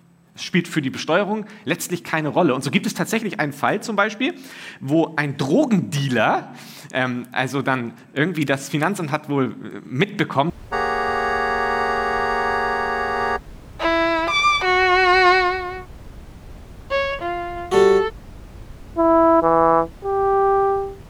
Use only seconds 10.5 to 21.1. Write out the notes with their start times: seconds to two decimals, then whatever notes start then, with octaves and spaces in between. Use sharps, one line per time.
10.72 A#3 G4 G#4 C#5 F#5 A#5
13.80 E4
14.31 D6
14.65 F#4
16.91 C#5
17.22 F4
17.72 G3 F#4 A4
18.98 E4
19.43 E3
20.05 G4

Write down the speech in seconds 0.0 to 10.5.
Das spielt für die Besteuerung letztlich keine Rolle. Und so gibt es tatsächlich einen Fall zum Beispiel, wo ein Drogendealer, ähm, also dann irgendwie das Finanzamt hat wohl mitbekommen,